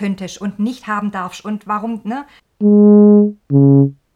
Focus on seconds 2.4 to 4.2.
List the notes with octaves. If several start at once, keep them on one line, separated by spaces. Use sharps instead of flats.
G#3
C#3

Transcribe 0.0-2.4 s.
könntest und nicht haben darfst und warum, ne,